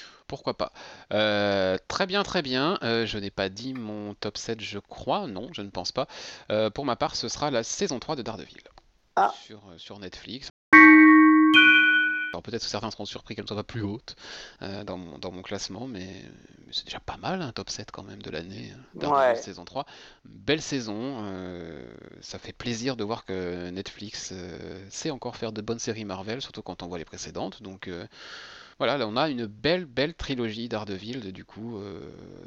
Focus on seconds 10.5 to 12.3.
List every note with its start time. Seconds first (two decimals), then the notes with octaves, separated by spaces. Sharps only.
10.73 D#4 C#6 G6 A#6 B6 C#7
11.54 F#6 D7 D#7 G7